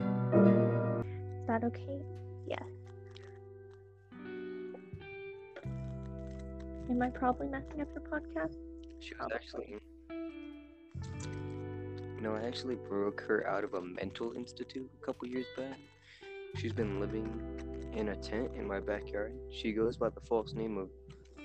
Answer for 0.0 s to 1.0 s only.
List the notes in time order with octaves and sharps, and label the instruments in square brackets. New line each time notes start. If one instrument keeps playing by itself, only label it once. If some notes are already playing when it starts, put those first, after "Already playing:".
Already playing: [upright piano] B2 G3 B3
A#2 G3 A#3 D#5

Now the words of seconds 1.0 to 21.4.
Is that okay? Yes. Am I probably messing up your podcast? She was Probably. actually. No, I actually broke her out of a mental institute a couple years back. She's been living in a tent in my backyard. She goes by the false name of